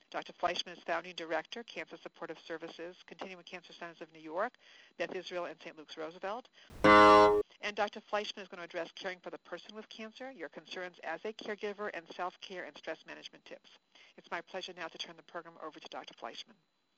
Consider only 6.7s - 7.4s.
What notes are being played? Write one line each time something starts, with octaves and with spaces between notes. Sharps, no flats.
G#2